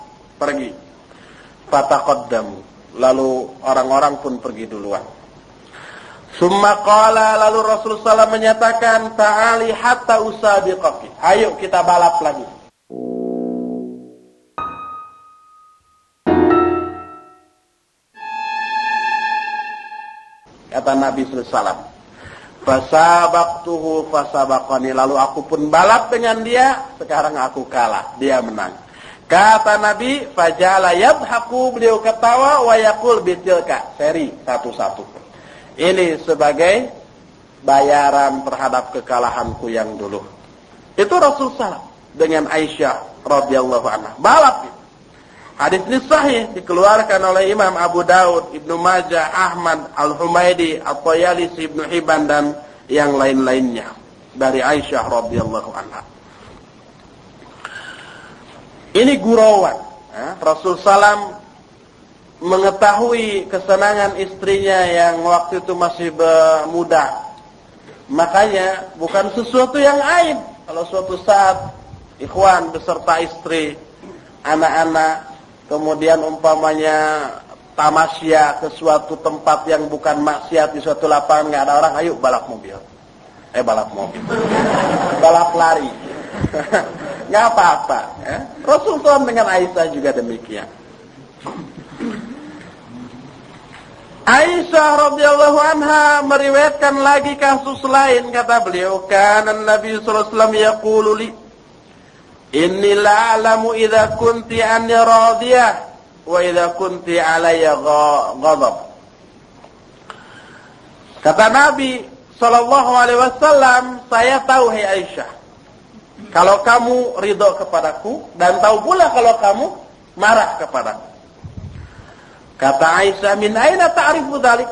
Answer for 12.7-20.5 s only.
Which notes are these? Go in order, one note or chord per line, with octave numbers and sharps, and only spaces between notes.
B1
D#6
F2 D#4 F4 F#4
E6 A#6
G#5 A5